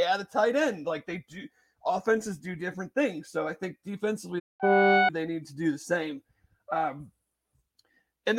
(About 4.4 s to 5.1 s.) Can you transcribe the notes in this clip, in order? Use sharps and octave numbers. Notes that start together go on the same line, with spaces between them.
G3 F#5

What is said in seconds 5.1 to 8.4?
they need to do the same. Um, and